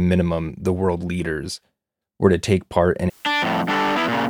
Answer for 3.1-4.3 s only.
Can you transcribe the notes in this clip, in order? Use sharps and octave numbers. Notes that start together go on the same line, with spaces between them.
D4
F2 A2
G3 D4 G4 A4
B3 E4
A#2 C#3